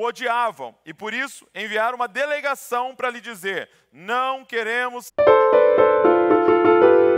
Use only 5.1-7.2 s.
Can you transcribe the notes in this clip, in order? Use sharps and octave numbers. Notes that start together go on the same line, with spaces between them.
D5
A4 C5
B4 D5
A4 C5
F4 A4
F4 A4
F4 A4
F4 A4
G4 B4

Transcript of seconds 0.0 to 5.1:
odiavam e por isso enviaram uma delegação para lhe dizer: Não queremos